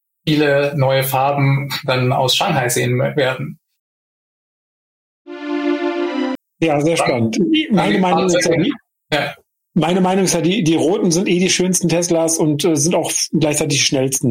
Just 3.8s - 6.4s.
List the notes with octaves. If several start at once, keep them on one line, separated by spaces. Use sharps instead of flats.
D4 F4
C4 B5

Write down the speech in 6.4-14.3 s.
Ja, sehr spannend. Meine Meinung ist ja, meine Meinung ist ja, die, die roten sind eh die schönsten Teslas und äh, sind auch gleichzeitig die schnellsten.